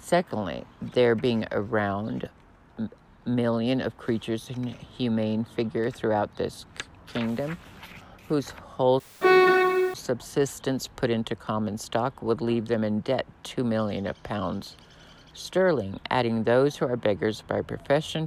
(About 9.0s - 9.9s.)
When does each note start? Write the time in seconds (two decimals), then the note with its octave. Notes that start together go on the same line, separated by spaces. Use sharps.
9.23 F#4